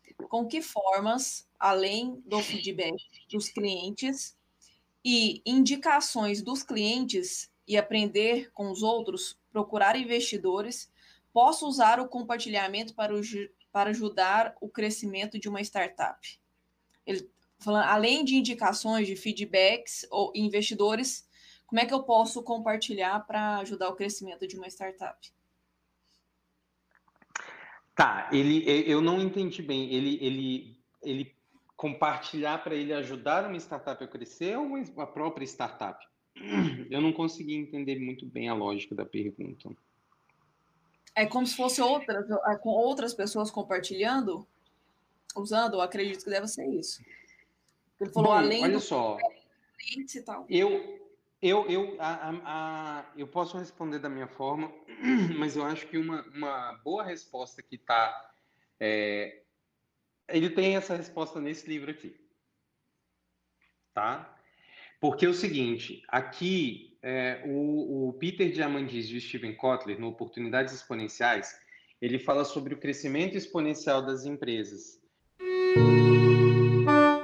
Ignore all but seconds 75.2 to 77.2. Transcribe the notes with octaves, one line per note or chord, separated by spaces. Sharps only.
F#4
A#2 D3 A#4
D4 D5